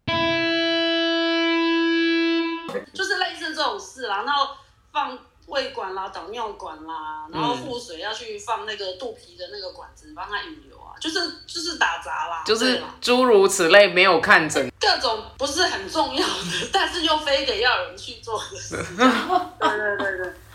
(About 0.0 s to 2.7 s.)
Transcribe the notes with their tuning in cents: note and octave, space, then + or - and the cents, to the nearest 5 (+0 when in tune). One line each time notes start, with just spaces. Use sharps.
E4 +15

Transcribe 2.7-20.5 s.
就是类似这种事啦，然后放。胃管啦，导尿管啦，然后腹水要去放那个肚皮的那个管子，帮他引流啊，就是就是打杂啦，就是诸如此类，没有看诊，各种不是很重要的，但是又非得要人去做的事。对对对对，